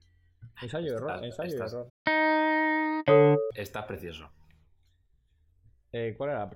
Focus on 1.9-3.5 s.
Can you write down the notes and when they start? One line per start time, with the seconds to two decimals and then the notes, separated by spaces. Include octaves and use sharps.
2.07 D#4
3.08 D3 A4 C#5